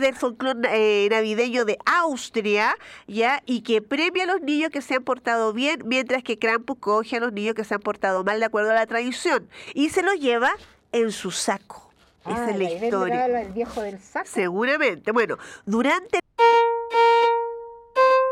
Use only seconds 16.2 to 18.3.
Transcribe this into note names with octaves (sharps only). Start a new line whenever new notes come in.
A#4
A#4
C5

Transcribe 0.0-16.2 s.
del folclore eh, navideño de Austria, ¿ya? Y que premia a los niños que se han portado bien, mientras que Krampus coge a los niños que se han portado mal de acuerdo a la tradición y se los lleva en su saco. Ah, Esa es la historia. el viejo del saco. Seguramente. Bueno, durante